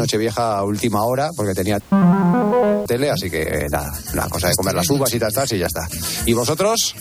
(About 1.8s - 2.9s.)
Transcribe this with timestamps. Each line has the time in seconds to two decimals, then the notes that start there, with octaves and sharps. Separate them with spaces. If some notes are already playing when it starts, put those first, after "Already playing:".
1.92 G3
2.02 F3
2.13 G3
2.22 F3
2.34 B3
2.42 G#3
2.52 B3
2.62 G#3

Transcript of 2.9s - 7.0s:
tele, así que nada, una cosa de comer las uvas y tal, tal, y ya está. ¿Y vosotros?